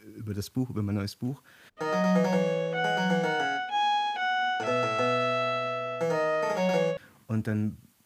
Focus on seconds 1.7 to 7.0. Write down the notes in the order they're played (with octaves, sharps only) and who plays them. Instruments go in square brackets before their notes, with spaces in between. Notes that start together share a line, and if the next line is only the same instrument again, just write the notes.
[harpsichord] D#3 [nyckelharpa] D#5
[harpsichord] F#3
F#3
E3
F#3
[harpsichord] E3 [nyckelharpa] C#5
[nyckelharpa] F#5
[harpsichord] G#3
F#3
E3
[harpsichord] D#3 [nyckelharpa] F#5
[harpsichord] C#3
[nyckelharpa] G#5
F#5
[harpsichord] A2
[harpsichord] B2 [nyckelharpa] E5
[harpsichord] A2
B2
E3
[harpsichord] D#3 [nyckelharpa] D#5
[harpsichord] A3
G#3
[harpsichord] F#3 [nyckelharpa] C#5
[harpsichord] F#3
E3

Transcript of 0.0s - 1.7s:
über das Buch, über mein neues Buch.